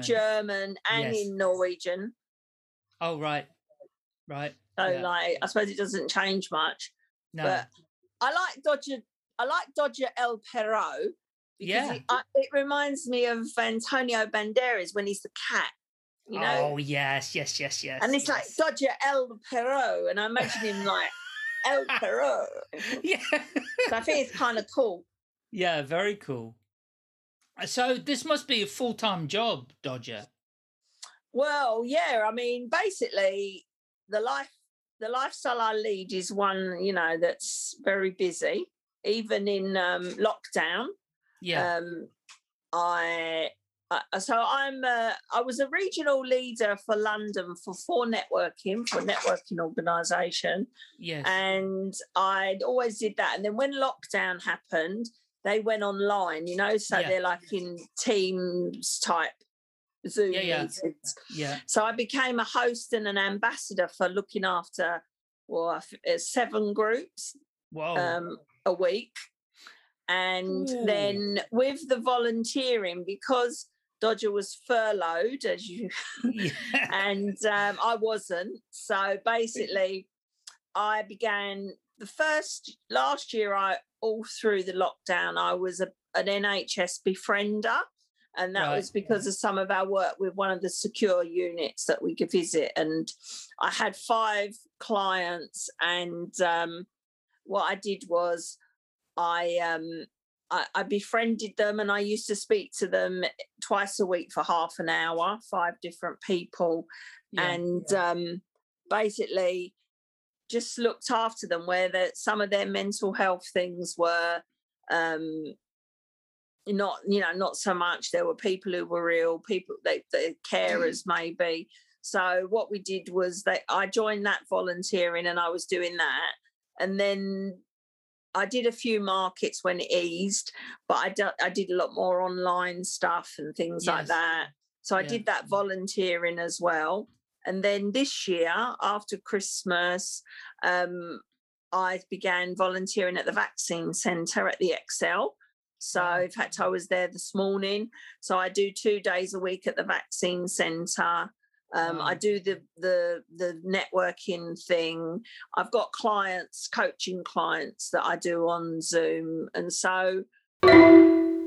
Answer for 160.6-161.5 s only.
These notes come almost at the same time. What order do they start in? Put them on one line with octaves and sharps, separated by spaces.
F#4 E5 E4